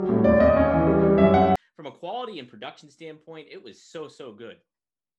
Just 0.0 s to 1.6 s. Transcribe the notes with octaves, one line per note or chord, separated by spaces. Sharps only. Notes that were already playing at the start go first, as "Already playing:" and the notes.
Already playing: F#3 G3
A2
D#2 D5
D#2 D#5
C#4
E3
G3
G3
F#2 E5
F#5